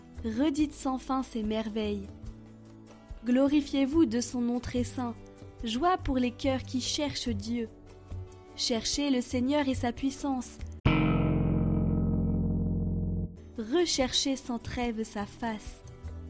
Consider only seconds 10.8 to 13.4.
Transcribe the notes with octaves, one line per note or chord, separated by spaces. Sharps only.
F1 D#3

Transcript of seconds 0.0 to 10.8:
Redites sans fin ses merveilles. Glorifiez-vous de son nom très saint. Joie pour les cœurs qui cherchent Dieu. Cherchez le Seigneur et sa puissance.